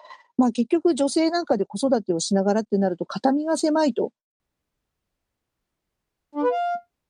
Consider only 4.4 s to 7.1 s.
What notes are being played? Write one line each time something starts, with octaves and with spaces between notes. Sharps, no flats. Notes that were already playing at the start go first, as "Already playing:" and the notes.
D4
B4
F5